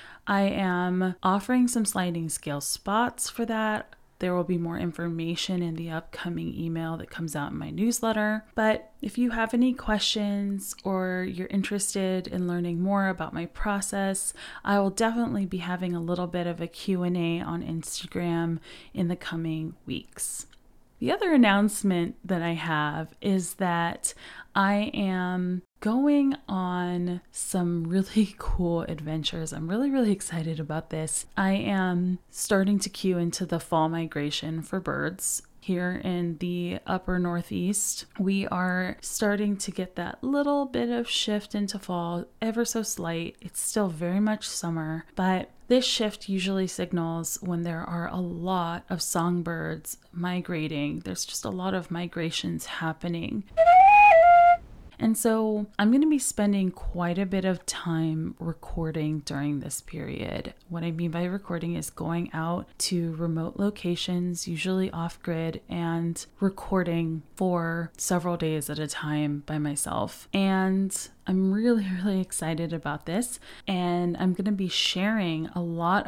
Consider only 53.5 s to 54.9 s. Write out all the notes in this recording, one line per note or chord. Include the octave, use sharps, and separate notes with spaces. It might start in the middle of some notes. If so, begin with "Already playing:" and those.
E5
F5
F#5
G5
G#5
E5
F5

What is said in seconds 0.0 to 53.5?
I am offering some sliding scale spots for that. There will be more information in the upcoming email that comes out in my newsletter. But if you have any questions or you're interested in learning more about my process, I will definitely be having a little bit of a Q&A on Instagram in the coming weeks. The other announcement that I have is that I am going on some really cool adventures. I'm really, really excited about this. I am starting to cue into the fall migration for birds here in the upper northeast. We are starting to get that little bit of shift into fall, ever so slight. It's still very much summer, but this shift usually signals when there are a lot of songbirds migrating. There's just a lot of migrations happening.